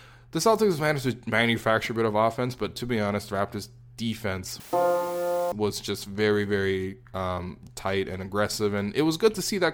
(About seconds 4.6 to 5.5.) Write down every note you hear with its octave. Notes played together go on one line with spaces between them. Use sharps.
F3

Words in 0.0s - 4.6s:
the Celtics managed to manufacture a bit of offense, but to be honest, Raptors defense